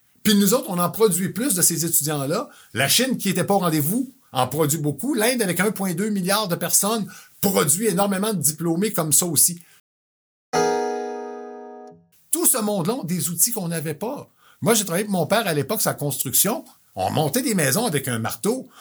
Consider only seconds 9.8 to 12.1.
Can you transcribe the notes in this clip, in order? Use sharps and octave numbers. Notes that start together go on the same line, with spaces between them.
B3 D#4 G#4 A#4 D#5